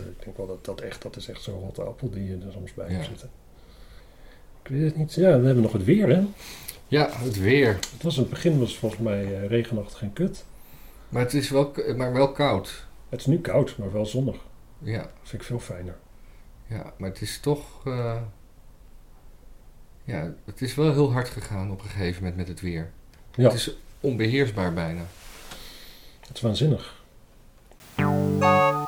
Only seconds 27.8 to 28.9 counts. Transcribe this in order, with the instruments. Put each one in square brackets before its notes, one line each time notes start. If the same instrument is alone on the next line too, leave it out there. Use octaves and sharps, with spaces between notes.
[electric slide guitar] G2 [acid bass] D3
[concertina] C#5 [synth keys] F#5 A5 D#6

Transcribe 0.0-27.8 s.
Ik denk wel dat dat echt, dat is echt zo'n rotte appel die je er soms bij Ja. hebt zitten. Ik weet het niet. Ja, we hebben nog het weer, hè. Ja, het weer. Het was in het begin was het volgens mij eh, regenachtig en kut. Maar het is wel, maar wel koud. Het is nu koud, maar wel zonnig. Ja, Dat vind ik veel fijner. Ja maar het is toch... eh, ja, het is wel heel hard gegaan op een gegeven moment met het weer. Ja, Het is onbeheersbaar bijna. het is waanzinnig.